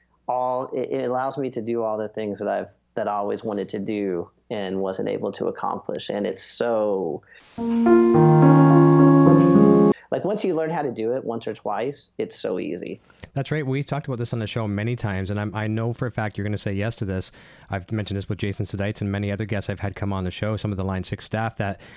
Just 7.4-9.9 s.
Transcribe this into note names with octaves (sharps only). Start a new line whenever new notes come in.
A#3
F4
D#3
C#4
F4
C#4
F3
G#3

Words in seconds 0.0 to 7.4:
all it, it allows me to do all the things that I've that I always wanted to do and wasn't able to accomplish. And it's so